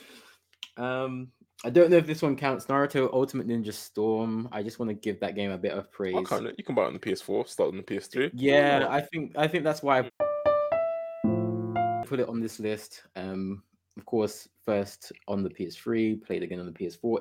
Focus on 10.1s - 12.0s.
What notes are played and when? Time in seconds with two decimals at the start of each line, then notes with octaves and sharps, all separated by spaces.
10.20 D5
10.46 D5
10.72 E5
11.24 A2 F3
11.76 F5